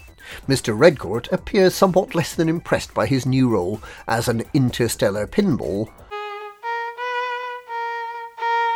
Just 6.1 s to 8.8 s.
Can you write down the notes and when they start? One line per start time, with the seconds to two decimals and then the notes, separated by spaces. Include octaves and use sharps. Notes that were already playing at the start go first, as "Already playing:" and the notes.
Already playing: G#4
6.64 A#4
6.98 B4
7.68 A#4
8.39 A#4